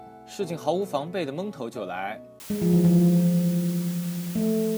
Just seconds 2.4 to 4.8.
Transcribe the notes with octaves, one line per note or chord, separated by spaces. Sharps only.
G#3
F3
E3
F3
A3